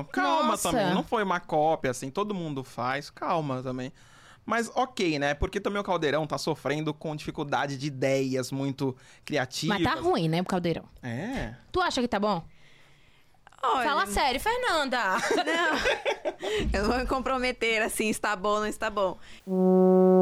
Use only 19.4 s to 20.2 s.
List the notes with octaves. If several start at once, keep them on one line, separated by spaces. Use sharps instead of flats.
F#3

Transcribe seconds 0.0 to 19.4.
Calma Nossa. também, não foi uma cópia, assim, todo mundo faz. Calma também. Mas ok, né? Porque também o Caldeirão tá sofrendo com dificuldade de ideias muito criativas. Mas tá ruim, né, o Caldeirão? É. Tu acha que tá bom? Olha, Fala sério, Fernanda. Não, eu vou me comprometer, assim, está bom, não está bom.